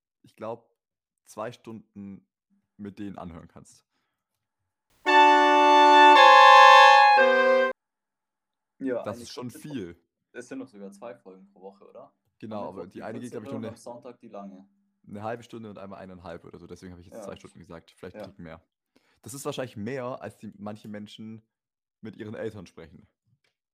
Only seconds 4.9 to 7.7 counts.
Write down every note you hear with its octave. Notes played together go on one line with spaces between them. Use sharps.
D4 F#4 A5
C5 C#5 G#5 A5 C6
B3 G4 C5